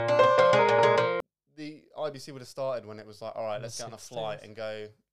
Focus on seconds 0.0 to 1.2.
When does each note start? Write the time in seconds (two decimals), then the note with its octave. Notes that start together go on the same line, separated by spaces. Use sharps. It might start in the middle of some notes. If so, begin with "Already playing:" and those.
Already playing: A#2
0.08 D4
0.19 D4 C5
0.38 F3 C5
0.53 G#3
0.59 A#4
0.69 A#2
0.78 G#3 A#4
0.98 F3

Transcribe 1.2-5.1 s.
the IBC would have started when it was like, all right, let's get on a 60s. flight and go